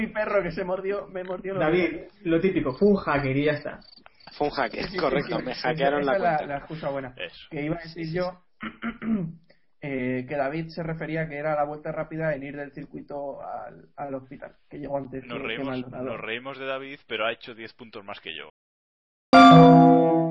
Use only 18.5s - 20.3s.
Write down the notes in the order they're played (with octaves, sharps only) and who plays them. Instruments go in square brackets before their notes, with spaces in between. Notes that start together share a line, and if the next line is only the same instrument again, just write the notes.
[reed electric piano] C4 F5 [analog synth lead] D6
[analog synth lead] E3